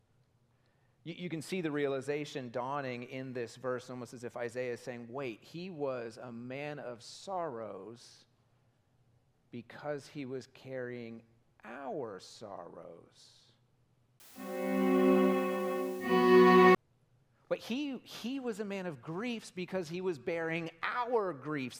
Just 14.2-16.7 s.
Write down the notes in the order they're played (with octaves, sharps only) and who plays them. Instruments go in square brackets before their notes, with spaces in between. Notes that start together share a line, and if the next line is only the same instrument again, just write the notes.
[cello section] G3 C4 F#4
F#3 B3 F#4